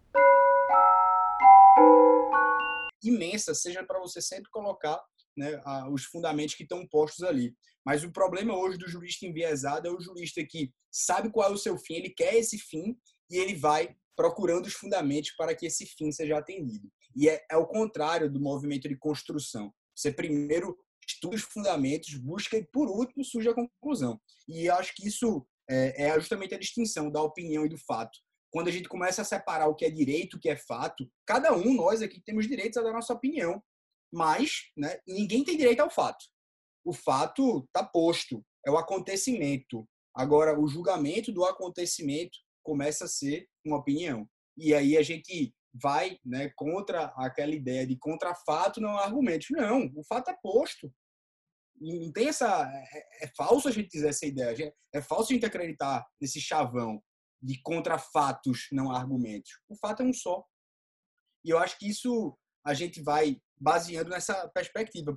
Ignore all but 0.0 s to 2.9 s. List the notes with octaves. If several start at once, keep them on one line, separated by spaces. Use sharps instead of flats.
C#5 B5 F#6 C7
F#5 G#5 A#5 E6
G5 B5 C7
D#4 B4 C5 G#5 A5 B5
A5 C#6 F#6
F7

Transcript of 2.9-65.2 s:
imensa, seja para você sempre colocar né, os fundamentos que estão postos ali. Mas o problema hoje do jurista enviesado é o jurista que sabe qual é o seu fim, ele quer esse fim e ele vai procurando os fundamentos para que esse fim seja atendido. E é, é o contrário do movimento de construção. Você primeiro estuda os fundamentos, busca e por último surge a conclusão. E acho que isso é, é justamente a distinção da opinião e do fato. Quando a gente começa a separar o que é direito, o que é fato, cada um, nós aqui, temos direitos a dar nossa opinião, mas né, ninguém tem direito ao fato. O fato está posto, é o acontecimento. Agora, o julgamento do acontecimento começa a ser uma opinião. E aí a gente vai né, contra aquela ideia de contra fato não argumento. Não, o fato é posto. Não tem essa. É, é falso a gente dizer essa ideia. É falso a gente acreditar nesse chavão de contra fatos não argumentos. O fato é um só. E eu acho que isso a gente vai baseando nessa perspectiva.